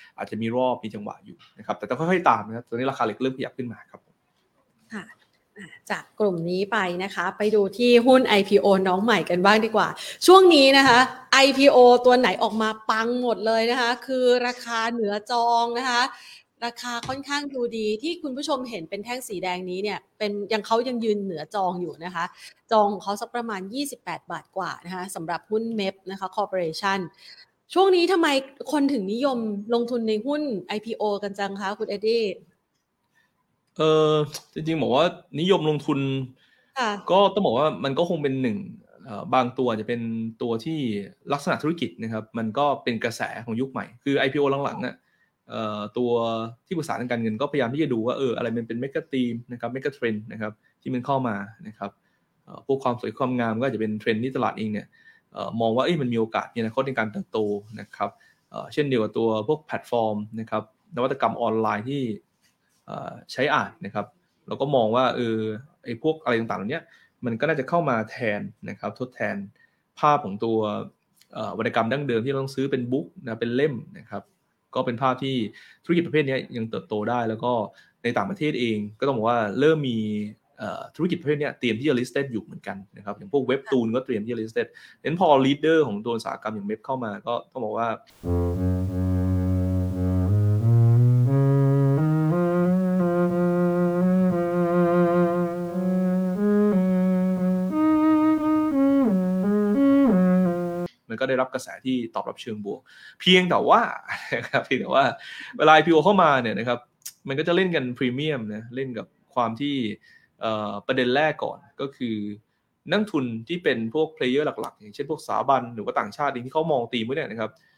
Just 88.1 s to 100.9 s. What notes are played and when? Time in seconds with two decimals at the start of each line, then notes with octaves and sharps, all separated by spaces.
88.25 F2
88.58 F#2
88.92 F#2
89.94 F#2
90.28 G#2
90.62 A#2
90.96 B2
91.29 C#3
91.97 D#3
92.32 F3
92.65 F#3
92.99 F3
93.33 F3
94.01 F#3
94.35 F3
95.70 F#3
96.39 G#3
96.72 F#3
97.40 F#3
97.73 D#4
98.41 D#4
98.75 C#4
99.09 F#3
99.43 G#3
99.78 C#4
100.11 F#3
100.45 F3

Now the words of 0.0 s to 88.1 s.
อาจจะมีรอบมีจังหวะอยู่นะครับแต่ต้องค่อยๆตามนะครับตอนนี้ราคาเหล็กเริ่มขยับขึ้นมาครับค่ะ จากกลุ่มนี้ไปนะคะ ไปดูที่หุ้น IPO น้องใหม่กันบ้างดีกว่า ช่วงนี้นะคะ IPO ตัวไหนออกมาปังหมดเลยนะคะ คือราคาเหนือจองนะคะ ราคาค่อนข้างดูดีที่คุณผู้ชมเห็นเป็นแท่งสีแดงนี้เนี่ยเป็นยังเขายังยืนเหนือจองอยู่นะคะจองเขาสักประมาณ 28 บาทกว่านะคะสำหรับหุ้นเมฟนะคะคอร์ปอเรชั่น ช่วงนี้ทำไมคนถึงนิยมลงทุนในหุ้น IPO กันจังคะคุณเอ็ดดี้ เออจริงๆบอกว่านิยมลงทุนก็ต้องบอกว่ามันก็คงเป็นหนึ่งบางตัวจะเป็นตัวที่ ลักษณะธุรกิจนะครับมันก็เป็นกระแสของยุคใหม่ คือ IPO หลังๆเนี่ย ตัวที่ปรึกษาทางการเงินก็พยายามที่จะดูว่าเอออะไรมันเป็นเมกะทีมนะครับเมกะเทรนนะครับที่มันเข้ามานะครับพวกความสวยความงามก็อาจจะเป็นเทรนที่ตลาดเองเนี่ยมองว่าเอ้ยมันมีโอกาสในอนาคตในการเติบโตนะครับเช่นเดียวกับตัวพวกแพลตฟอร์มนะครับนวัตกรรมออนไลน์ที่ใช้อ่านนะครับเราก็มองว่าเออไอ้พวกอะไรต่างๆเหล่านี้มันก็น่าจะเข้ามาแทนนะครับ ทดแทนภาพของตัววรรณกรรมดั้งเดิมที่เราต้องซื้อเป็นบุ๊กนะเป็นเล่มนะครับก็เป็นภาพที่ธุรกิจประเภทนี้ยังเติบโตได้ แล้วก็ในต่างประเทศเองก็ต้องบอกว่าเริ่มมี ธุรกิจประเภทนี้เตรียมที่จะ listed อยู่เหมือนกันนะครับอย่างพวกเว็บตูนก็เตรียมที่จะ listed เนี่ยพอ leader ของตัวอุตสาหกรรมอย่างเว็บเข้ามาก็ต้องบอกว่า